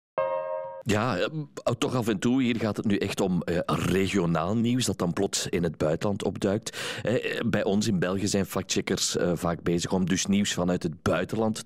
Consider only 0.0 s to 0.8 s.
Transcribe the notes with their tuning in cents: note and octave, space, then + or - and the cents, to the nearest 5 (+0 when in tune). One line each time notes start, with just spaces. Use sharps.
C5 +40 D#5 +0 A#5 +15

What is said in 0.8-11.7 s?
Ja, eh, toch af en toe. Hier gaat het nu echt om eh, regionaal nieuws dat dan plots in het buitenland opduikt. Eh, bij ons in België zijn factcheckers vaak bezig om dus nieuws vanuit het buitenland